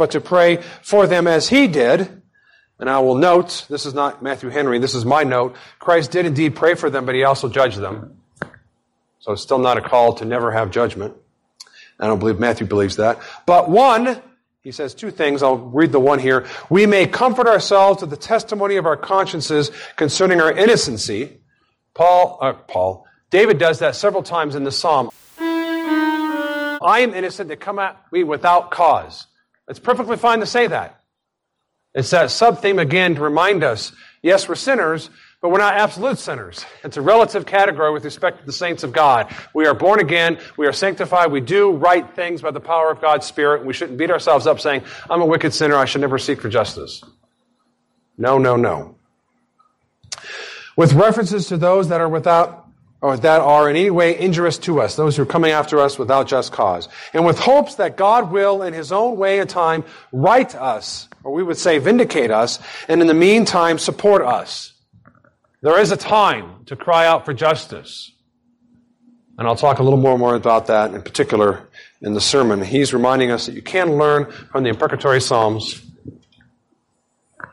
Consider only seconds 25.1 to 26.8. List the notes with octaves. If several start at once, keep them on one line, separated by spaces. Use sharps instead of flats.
E4
D#4
D4